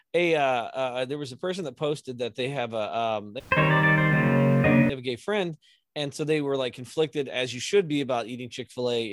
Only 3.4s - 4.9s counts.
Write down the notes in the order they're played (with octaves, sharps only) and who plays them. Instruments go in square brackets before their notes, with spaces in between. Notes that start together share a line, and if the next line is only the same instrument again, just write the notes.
[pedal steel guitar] C5
D#3 G3 C4 D#4 C#5
D5
D5
C5
C#3 F#3 A#3
C#3 F#3 A#3 D4 D#5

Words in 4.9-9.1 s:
have a gay friend, and so they were like conflicted as you should be about eating Chick Fil A